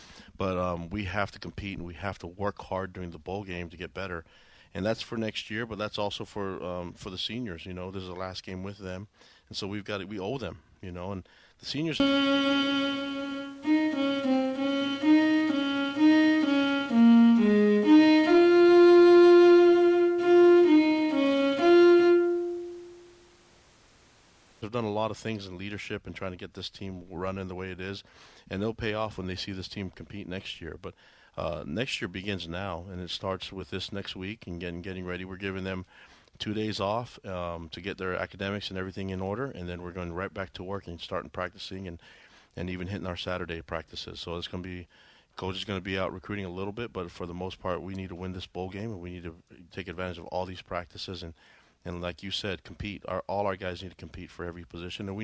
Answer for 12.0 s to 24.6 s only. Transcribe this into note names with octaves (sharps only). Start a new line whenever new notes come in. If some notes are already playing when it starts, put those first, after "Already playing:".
Already playing: C#4
D#4
C#4
C4
C#4
D#4
C#4
D#4
C#4
A#3
G#3
D#4
F4
F4
D#4
C#4
F4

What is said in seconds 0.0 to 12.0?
but um, we have to compete and we have to work hard during the bowl game to get better and that's for next year. But that's also for um, for the seniors. You know, this is the last game with them, and so we've got to, we owe them. You know, and the seniors